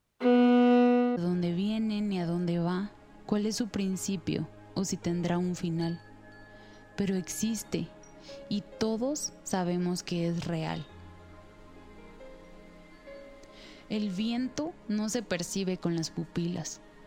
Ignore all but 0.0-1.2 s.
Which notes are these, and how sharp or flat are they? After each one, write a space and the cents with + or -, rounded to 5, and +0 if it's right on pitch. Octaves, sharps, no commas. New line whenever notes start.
B3 -15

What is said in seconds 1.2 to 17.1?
dónde viene ni a dónde va, cuál es su principio o si tendrá un final, pero existe y todos sabemos que es real. El viento no se percibe con las pupilas,